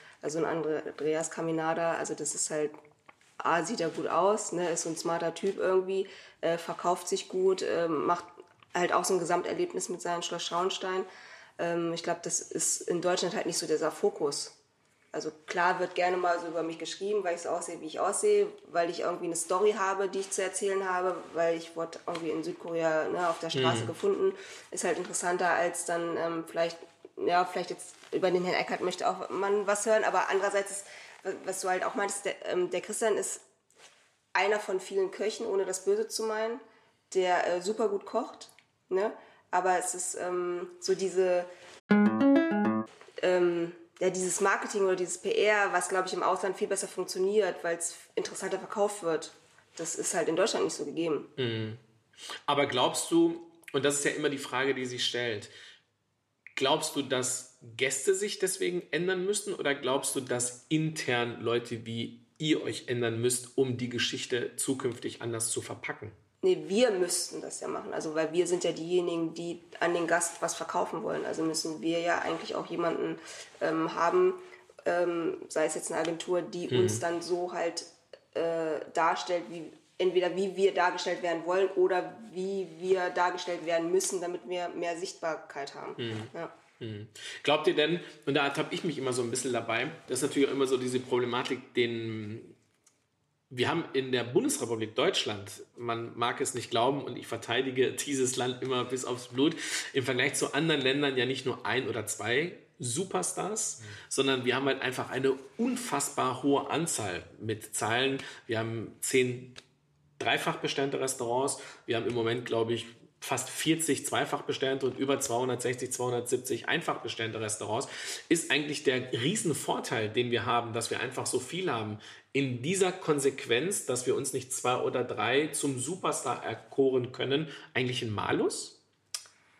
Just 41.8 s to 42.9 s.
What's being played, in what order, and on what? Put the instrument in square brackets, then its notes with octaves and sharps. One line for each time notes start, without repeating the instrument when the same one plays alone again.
[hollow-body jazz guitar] G#3
A2
C#4
E4
G#3
A2